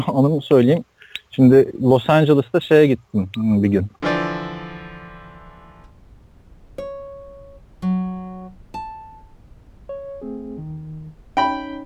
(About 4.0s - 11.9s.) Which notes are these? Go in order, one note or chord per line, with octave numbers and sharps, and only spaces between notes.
D3 E3 F3 D5
C#5
F#3
A5
C#5
A3 C4 G#4
D#2 D#3
C#4 D#4 C#5 G5 B5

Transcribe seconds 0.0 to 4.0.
anımı söyleyeyim. Şimdi Los Angeles'ta şeye gittim bir gün.